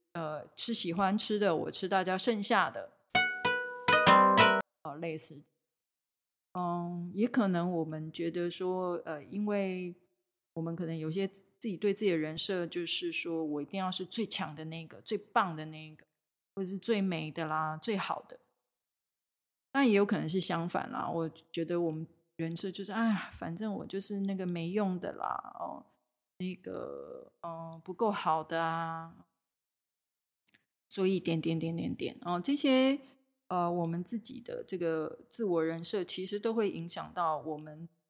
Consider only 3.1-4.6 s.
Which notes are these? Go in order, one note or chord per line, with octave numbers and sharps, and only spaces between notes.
F#5
B4
B4 D#5
G3 C4
A#4 B4 E5 B5